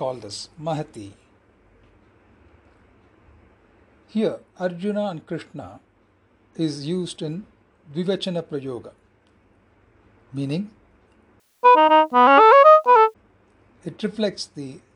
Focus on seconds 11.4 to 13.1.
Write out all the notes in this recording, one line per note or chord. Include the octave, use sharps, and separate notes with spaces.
B4
D#4
D#4
B3
C#4
A4
C#5
D#5
B4
A4